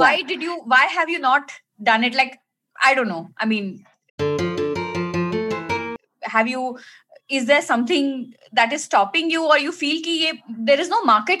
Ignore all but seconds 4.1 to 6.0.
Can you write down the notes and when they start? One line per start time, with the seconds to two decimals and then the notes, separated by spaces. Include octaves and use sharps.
4.19 D3
4.39 F3
4.57 D3
4.75 F3 A#4
4.95 F3
5.14 F3
5.32 A3
5.50 E3 C5
5.69 A#3 A#4